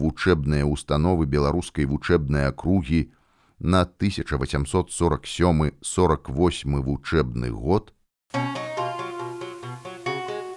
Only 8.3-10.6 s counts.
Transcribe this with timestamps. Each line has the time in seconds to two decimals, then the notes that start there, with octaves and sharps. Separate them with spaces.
8.34 B2 C#4
8.55 F#3 D#4
8.77 B2 F4
8.99 F#3
9.19 B2
9.41 F#3
9.63 B2
9.85 F#3
10.06 C#3 F#4
10.28 G#3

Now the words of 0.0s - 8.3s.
вучэбныя установы беларускай вучэбнай акругі на 1847-48 вучэбны год